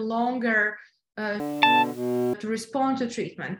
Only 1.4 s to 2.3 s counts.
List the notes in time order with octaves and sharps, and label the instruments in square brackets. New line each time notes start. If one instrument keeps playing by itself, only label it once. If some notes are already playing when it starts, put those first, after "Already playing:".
Already playing: [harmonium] D3
[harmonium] B2 [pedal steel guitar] A5
[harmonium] B2